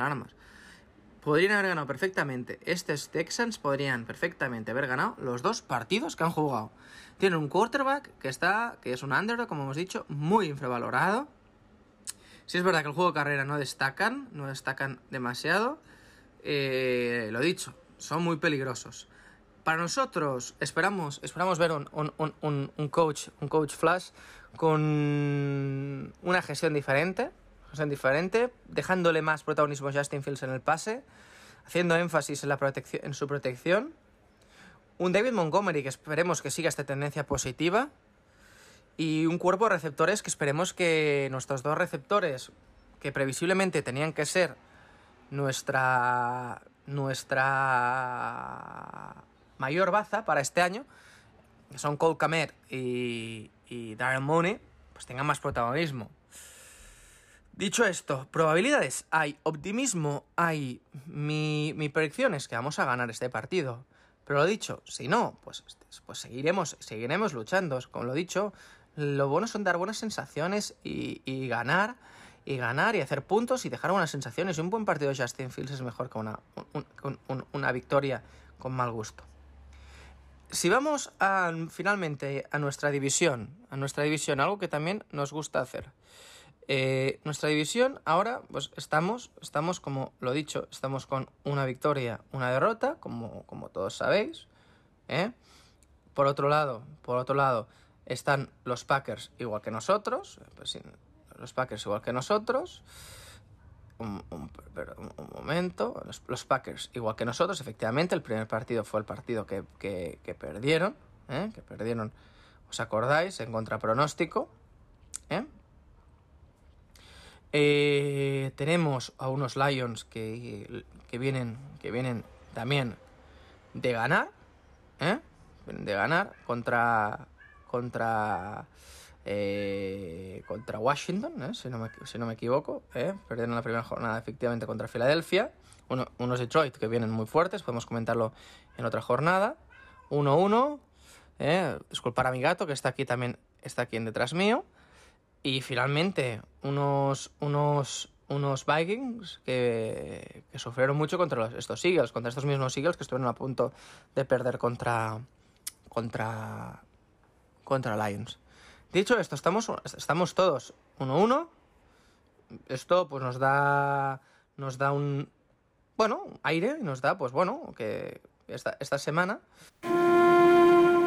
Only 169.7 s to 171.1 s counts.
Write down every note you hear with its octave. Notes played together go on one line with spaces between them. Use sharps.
F4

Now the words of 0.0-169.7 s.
alarmas. Podrían haber ganado perfectamente. Estos Texans podrían perfectamente haber ganado los dos partidos que han jugado. Tienen un quarterback que está, que es un underdog, como hemos dicho, muy infravalorado. Si es verdad que el juego de carrera no destacan, no destacan demasiado. lo dicho, son muy peligrosos. Para nosotros esperamos, esperamos ver un, coach, un coach flash con una gestión diferente, gestión diferente, dejándole más protagonismo a Justin Fields en el pase, haciendo énfasis en, la protección, en su protección. Un David Montgomery que esperemos que siga esta tendencia positiva. Y un cuerpo de receptores que esperemos que nuestros dos receptores, que previsiblemente tenían que ser nuestra nuestra mayor baza para este año, que son Cole Kamet y, y Darren Mooney, pues tengan más protagonismo. Dicho esto, probabilidades hay, optimismo hay. Mi, mi predicción es que vamos a ganar este partido. Pero lo dicho, si no, pues, pues seguiremos, seguiremos luchando. Como lo dicho, lo bueno son dar buenas sensaciones y, ganar y ganar y hacer puntos y dejar buenas sensaciones. Un buen partido de Justin Fields es mejor que una, una victoria con mal gusto. Si vamos a, finalmente a nuestra división, a nuestra división, algo que también nos gusta hacer. Eh, nuestra división ahora, pues estamos, estamos como lo dicho, estamos con una victoria, una derrota, como, como todos sabéis. ¿eh? Por otro lado, por otro lado, están los Packers igual que nosotros, pues los Packers igual que nosotros. Un, momento, los, Packers igual que nosotros, efectivamente, el primer partido fue el partido que, perdieron, ¿eh? que perdieron, ¿os acordáis? En contrapronóstico. ¿eh? Eh, tenemos a unos Lions que, que, vienen, que vienen también de ganar, ¿eh? de ganar contra contra eh, contra Washington, ¿eh? si, no me, equivoco, ¿eh? perdieron la primera jornada efectivamente contra Filadelfia, Uno, unos Detroit que vienen muy fuertes, podemos comentarlo en otra jornada, 1-1, ¿eh? disculpar a mi gato que está aquí también, está aquí detrás mío, y finalmente unos, unos, unos Vikings que, sufrieron mucho contra estos Eagles, contra estos mismos Eagles que estuvieron a punto de perder contra, contra, contra Lions. Dicho esto, estamos, estamos todos 1-1. Esto pues nos da nos da un bueno, aire y nos da pues bueno, que esta, esta semana